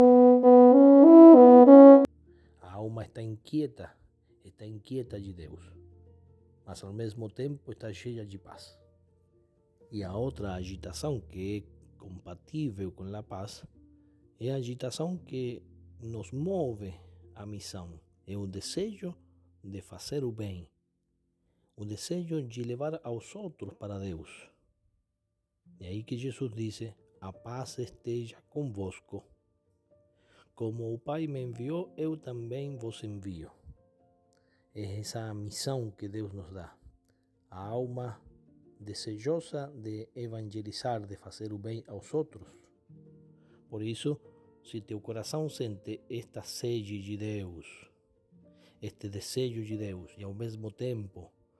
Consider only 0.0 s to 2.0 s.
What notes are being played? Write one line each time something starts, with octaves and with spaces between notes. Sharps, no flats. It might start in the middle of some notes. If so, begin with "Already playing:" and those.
Already playing: B3
B3
C#4
E4
B3
C#4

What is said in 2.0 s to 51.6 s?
A alma está inquieta, está inquieta de Deus, mas ao mesmo tempo está cheia de paz. E a outra agitação que é compatível com a paz é a agitação que nos move a missão, é o desejo de fazer o bem, o desejo de levar aos outros para Deus. É aí que Jesus disse: a paz esteja convosco. Como o Pai me enviou, eu também vos envio. É essa missão que Deus nos dá. A alma desejosa de evangelizar, de fazer o bem aos outros. Por isso, se teu coração sente esta sede de Deus, este desejo de Deus e ao mesmo tempo